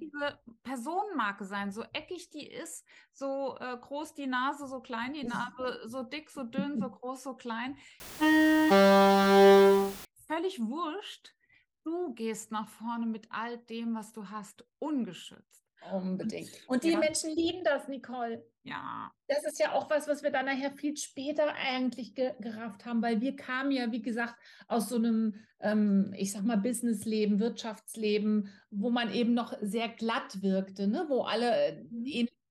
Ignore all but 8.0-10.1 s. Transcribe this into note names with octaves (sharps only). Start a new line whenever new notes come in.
D#4
G3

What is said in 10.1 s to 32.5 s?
Völlig wurscht. Du gehst nach vorne mit all dem, was du hast, ungeschützt. Unbedingt. Und die ja. Menschen lieben das, Nicole. Ja. Das ist ja auch was, was wir dann nachher viel später eigentlich ge gerafft haben, weil wir kamen ja, wie gesagt, aus so einem, ähm, ich sag mal, Businessleben, Wirtschaftsleben, wo man eben noch sehr glatt wirkte, ne? wo alle den